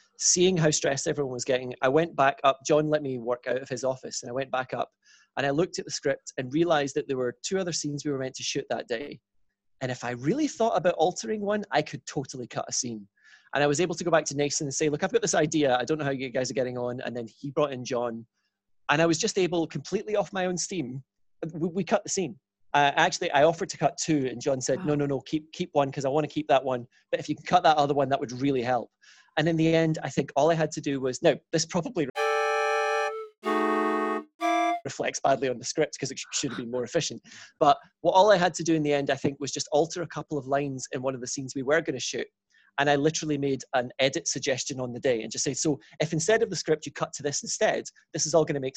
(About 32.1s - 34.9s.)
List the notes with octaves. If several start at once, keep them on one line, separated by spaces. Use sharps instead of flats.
A4 D5 G5 G#5
A3 D#4 F#4 G#4
E4 F5 D6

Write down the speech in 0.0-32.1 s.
seeing how stressed everyone was getting, I went back up. John let me work out of his office and I went back up and I looked at the script and realized that there were two other scenes we were meant to shoot that day. And if I really thought about altering one, I could totally cut a scene. And I was able to go back to Naysun and say, look, I've got this idea. I don't know how you guys are getting on. And then he brought in John. And I was just able, completely off my own steam, we, we cut the scene. Uh, actually, I offered to cut two, and John said, "No, no, no, keep keep one because I want to keep that one. But if you can cut that other one, that would really help." And in the end, I think all I had to do was now this probably